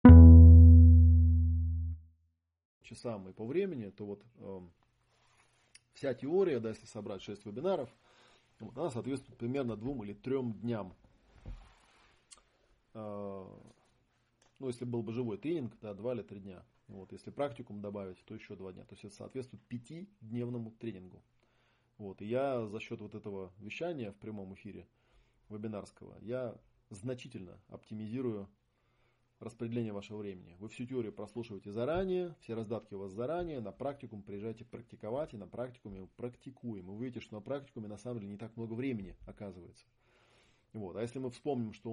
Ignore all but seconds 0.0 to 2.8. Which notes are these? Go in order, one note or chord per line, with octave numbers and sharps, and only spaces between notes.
E2 B3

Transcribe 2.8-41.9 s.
часам и по времени, то вот э, вся теория, да, если собрать 6 вебинаров, вот, она соответствует примерно двум или трем дням. Э, ну, если был бы живой тренинг, да, два или три дня. Вот, если практикум добавить, то еще два дня. То есть это соответствует пятидневному тренингу. Вот, и я за счет вот этого вещания в прямом эфире вебинарского, я значительно оптимизирую распределение вашего времени. Вы всю теорию прослушиваете заранее, все раздатки у вас заранее, на практикум приезжайте практиковать, и на практикуме практикуем. И вы увидите, что на практикуме на самом деле не так много времени оказывается. Вот. А если мы вспомним, что